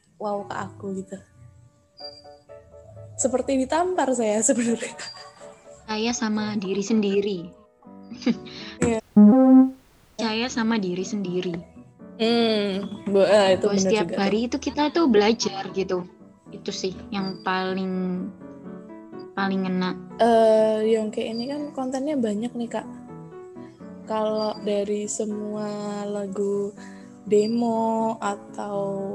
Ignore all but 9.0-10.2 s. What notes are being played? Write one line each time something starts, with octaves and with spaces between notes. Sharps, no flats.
G#3
C4